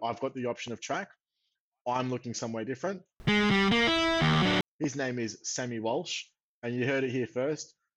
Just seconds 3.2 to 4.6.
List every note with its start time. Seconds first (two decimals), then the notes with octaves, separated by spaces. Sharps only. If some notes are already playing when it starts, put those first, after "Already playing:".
3.28 G#3
3.51 G3
3.72 A#3
3.87 E4
4.21 D#2
4.42 F#3 D4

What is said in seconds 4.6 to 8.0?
His name is Sammy Walsh, and you heard it here first.